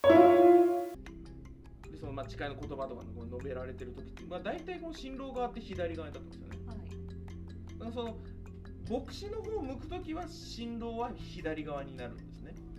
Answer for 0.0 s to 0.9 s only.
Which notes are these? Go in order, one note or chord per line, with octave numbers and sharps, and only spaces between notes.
C#5
E4
F4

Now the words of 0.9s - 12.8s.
でそのまあ誓いの言葉とかが述べられてる時って、まあ、大体この新郎側って左側に立ってますよね。はい。その牧師の方を向くときは新郎は左側になるんですね。